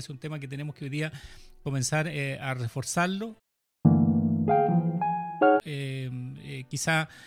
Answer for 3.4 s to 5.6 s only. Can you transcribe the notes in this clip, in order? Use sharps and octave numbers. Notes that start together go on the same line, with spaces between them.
G2 D3 E3 A3 A#3
G#4 F5 G5
E3 F3
G#5
D#4 G#4 C#5 F#5 F6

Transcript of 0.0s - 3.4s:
Es un tema que tenemos que hoy día comenzar eh, a reforzarlo.